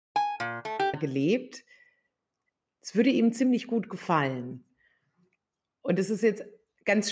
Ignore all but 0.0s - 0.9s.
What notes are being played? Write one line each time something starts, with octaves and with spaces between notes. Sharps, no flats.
G#5
A#2
A3
G4